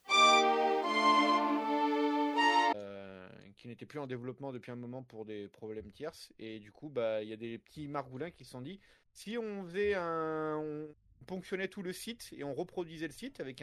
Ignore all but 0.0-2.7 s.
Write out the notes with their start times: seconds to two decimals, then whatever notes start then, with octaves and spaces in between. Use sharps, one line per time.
0.10 A#3 D#4 G4 D6
0.86 A3 D4 F4 C6
1.62 D4 A4
2.37 D4 F4 A4 A#5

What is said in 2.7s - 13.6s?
qui n'était plus en développement depuis un moment pour des problèmes tierces. Et du coup, bah, il y a des petits margoulins qui se sont dit, si on faisait un, on ponctionnait tout le site et on reproduisait le site avec